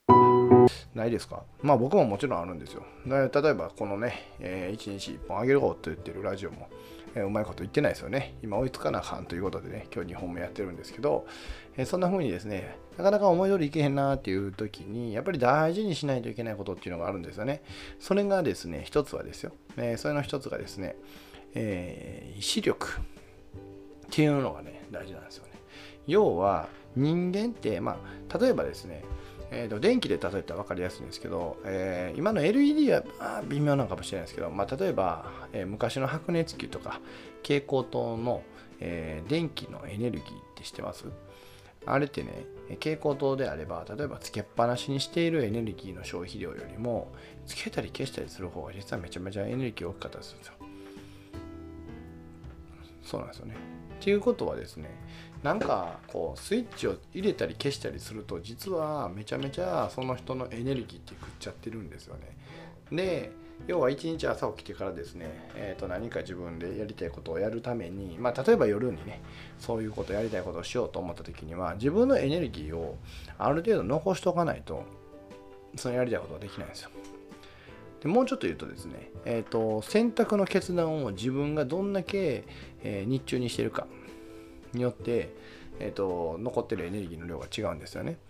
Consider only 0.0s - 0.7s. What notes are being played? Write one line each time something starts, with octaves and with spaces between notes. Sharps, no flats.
B2 B5
B2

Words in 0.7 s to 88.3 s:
ないですか？まあ僕ももちろんあるんですよ。例えば、このね、えー、1日1本あげるぞと言ってるラジオも、え、うまいこと言ってないですよね。今追いつかなあかんということでね、今日2本目やってるんですけど、え、そんな風にですね、なかなか思い通りいけへんなっていう時に、やっぱり大事にしないといけないことっていうのがあるんですよね。それがですね、一つはですよ。え、それの一つがですね、えー、意志力っていうのがね、大事なんですよね。要は、人間って、まあ、例えばですね、えーと、電気で例えたら分かりやすいんですけど、えー、今の LED は、微妙なのかもしれないですけど、まあ、例えば、えー、昔の白熱球とか蛍光灯の、えー、電気のエネルギーって知ってます？あれってね、蛍光灯であれば、例えばつけっぱなしにしているエネルギーの消費量よりも、つけたり消したりする方が実はめちゃめちゃエネルギー大きかったりするんですよ。そうなんですよね。っていうことはですね、なんかこうスイッチを入れたり消したりすると実はめちゃめちゃその人のエネルギーって食っちゃってるんですよね。で要は一日朝起きてからですね、えー、と何か自分でやりたいことをやるために、まあ、例えば夜にねそういうことやりたいことをしようと思った時には自分のエネルギーをある程度残しておかないとそのやりたいことはできないんですよ。でもうちょっと言うとですね、えーと、選択の決断を自分がどんだけ、えー、日中にしてるかによって、えーと、残ってるエネルギーの量が違うんですよね。